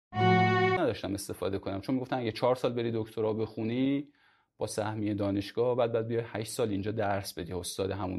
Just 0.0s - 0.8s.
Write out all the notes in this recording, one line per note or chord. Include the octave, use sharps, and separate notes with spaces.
A2 F3 F#4